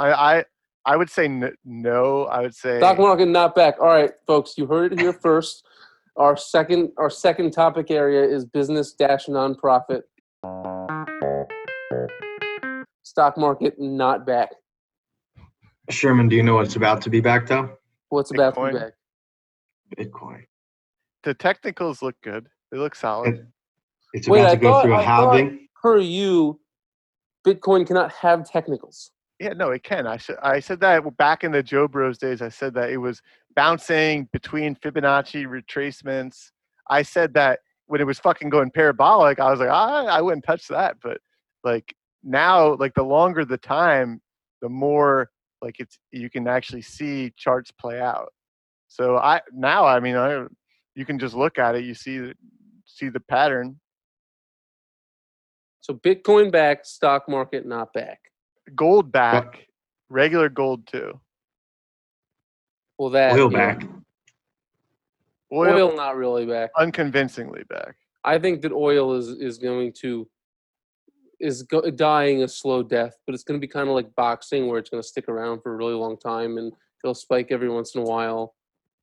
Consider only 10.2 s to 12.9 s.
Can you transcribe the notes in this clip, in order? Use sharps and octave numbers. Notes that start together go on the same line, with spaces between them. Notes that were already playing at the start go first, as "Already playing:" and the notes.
F#2
F#2
D#3
D#4
C#2
A4
C5
B1
B4
G#4
G#4
C4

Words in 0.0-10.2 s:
I I, I would say n- no. I would say Stock market not back. All right, folks, you heard it here first. Our second our second topic area is business dash nonprofit.